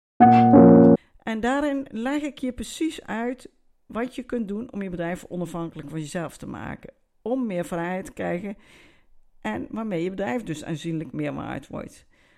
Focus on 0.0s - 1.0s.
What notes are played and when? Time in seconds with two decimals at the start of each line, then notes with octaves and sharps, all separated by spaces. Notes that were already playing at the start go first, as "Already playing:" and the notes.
0.20 A#2 F#5
0.53 F3 A#3 C#4